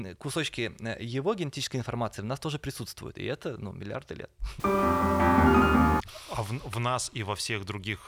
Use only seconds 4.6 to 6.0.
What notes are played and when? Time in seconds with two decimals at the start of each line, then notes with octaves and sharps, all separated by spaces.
4.64 G3 D6
4.82 F2
5.02 G3
5.20 F2
5.38 D#2
5.46 F6
5.54 D#2 D#6
5.62 F6
5.75 D#2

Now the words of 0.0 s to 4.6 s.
кусочки его генетической информации в нас тоже присутствуют, и это, ну, миллиарды лет.